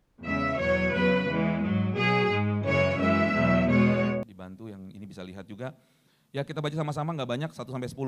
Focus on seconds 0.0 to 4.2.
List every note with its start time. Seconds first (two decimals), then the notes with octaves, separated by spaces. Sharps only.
0.23 E2 C#3 G#3 E5
0.58 E2 B2 F#3 C#5
0.93 E2 C#3 F#3 B4
1.27 E2 E3 G#3
1.62 G#2 F#3
1.96 B2 F#3 G#4
2.31 G#2 G#3
2.65 F#2 C#3 E3 G#3 C#5
2.99 F#2 E3 G#3 E5
3.34 E2 B2 F#3
3.68 B2 G#3 C#5